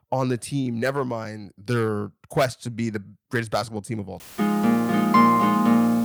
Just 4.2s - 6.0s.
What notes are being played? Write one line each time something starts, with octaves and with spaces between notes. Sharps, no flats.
F3 G#3 D#4
A#2
F3 G#3 D#4
A#2 C6
F3 G#3 D#4
A#2